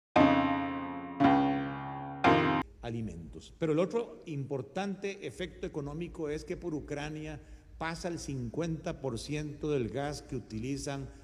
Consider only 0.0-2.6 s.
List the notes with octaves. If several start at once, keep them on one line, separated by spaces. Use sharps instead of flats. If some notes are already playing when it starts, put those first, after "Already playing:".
F2 C#3 D#4
C#2 C#3
F2 C3 D#3 F4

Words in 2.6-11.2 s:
alimentos. Pero el otro importante efecto económico es que por Ucrania pasa el 50% del gas que utilizan